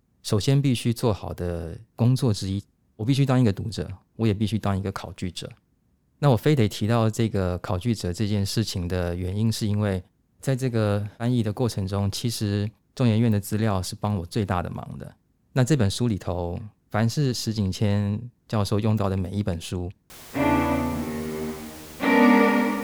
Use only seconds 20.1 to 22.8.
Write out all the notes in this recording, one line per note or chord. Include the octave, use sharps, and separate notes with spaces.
E2 C#3 D4
D#2
G#3 B3 C#4 D4 A#4 D5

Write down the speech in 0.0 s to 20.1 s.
首先必须做好的工作之一，我必须当一个读者，我也必须当一个考据者。那我非得提到这个考据者这件事情的原因，是因为在这个翻译的过程中，其实中研院的资料是帮我最大的忙的。那这本书里头，凡是石景谦教授用到的每一本书，